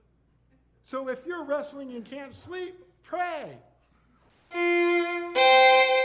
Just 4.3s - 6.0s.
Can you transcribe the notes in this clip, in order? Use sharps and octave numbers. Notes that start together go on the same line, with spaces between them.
F4
C5 G5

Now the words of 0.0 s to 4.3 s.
So if you're wrestling and can't sleep, pray.